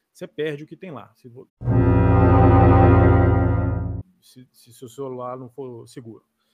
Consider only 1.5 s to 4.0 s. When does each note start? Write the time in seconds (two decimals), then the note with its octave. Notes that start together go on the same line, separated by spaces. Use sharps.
1.64 A1 F2